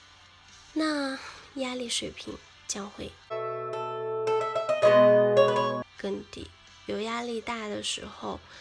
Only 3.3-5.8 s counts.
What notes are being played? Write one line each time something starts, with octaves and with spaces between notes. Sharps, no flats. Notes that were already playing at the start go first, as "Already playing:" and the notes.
Already playing: B2 A3 E5
A4
A4
E5
E5
D#5
B2 G#3 B3 D#5
C#5
B4
C#5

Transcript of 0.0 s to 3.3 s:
那压力水平将会